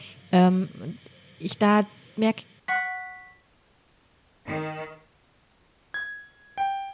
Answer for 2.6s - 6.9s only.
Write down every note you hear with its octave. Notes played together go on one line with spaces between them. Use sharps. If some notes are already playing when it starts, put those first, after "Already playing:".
F#5 C#6 B6
D#3
G#6
G5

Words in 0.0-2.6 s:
ähm, ich da merke,